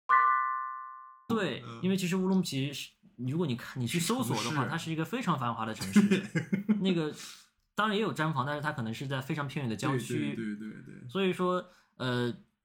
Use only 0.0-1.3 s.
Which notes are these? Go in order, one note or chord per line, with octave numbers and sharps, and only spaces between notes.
C6 D6 F#6 A6 B6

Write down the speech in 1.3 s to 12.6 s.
对，因为其实乌鲁木齐是，如果你看你去搜索的话，它是一个非常繁华的城市。那个当然也有毡房，但是它可能是在非常偏远的郊区。对对对对对，所以说，呃，